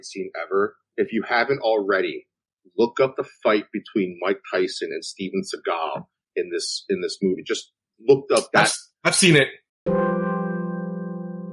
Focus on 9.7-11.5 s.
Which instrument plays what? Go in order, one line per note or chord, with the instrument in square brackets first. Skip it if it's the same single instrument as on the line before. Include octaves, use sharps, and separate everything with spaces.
[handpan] F3 G3 G4 B4 C5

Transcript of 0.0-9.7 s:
scene ever. If you haven't already, look up the fight between Mike Tyson and Steven Seagal in this in this movie. Just looked up that. I've, I've seen it.